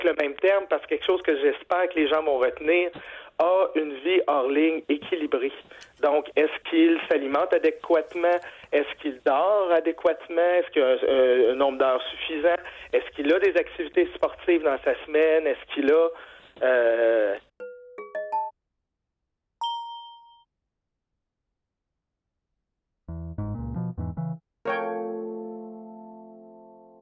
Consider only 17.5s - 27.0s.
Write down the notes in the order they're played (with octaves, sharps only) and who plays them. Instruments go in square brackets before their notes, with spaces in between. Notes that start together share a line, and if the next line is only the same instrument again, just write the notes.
[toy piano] B4
G#4
D#5
A5
[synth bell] A#5 G7
[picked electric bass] E2
G1 G#2
C#2 A#2
B2 F3
E2 G#2 E3
C#3 E3
[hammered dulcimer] F3 A3 C4 [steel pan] A#4 C#5 G5